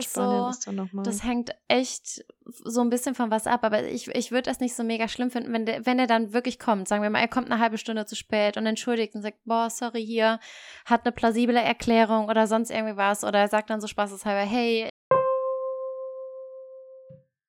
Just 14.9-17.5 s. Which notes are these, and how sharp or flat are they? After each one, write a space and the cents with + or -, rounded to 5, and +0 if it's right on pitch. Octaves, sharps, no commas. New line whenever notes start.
C5 +5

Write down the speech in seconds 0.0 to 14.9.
ist Spanien so- ist dann nochmal. Das hängt echt so ein bisschen von was ab, aber ich, ich würde das nicht so mega schlimm finden, wenn der, wenn er dann wirklich kommt. Sagen wir mal, er kommt eine halbe Stunde zu spät und entschuldigt und sagt, boah, sorry, hier, hat eine plausible Erklärung oder sonst irgendwie was oder er sagt dann so spaßeshalber, hey,